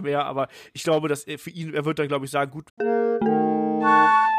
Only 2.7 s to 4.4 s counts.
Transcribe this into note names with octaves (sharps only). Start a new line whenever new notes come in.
A#3 G#4
D#3 A3 A4
A5 C#6 F#6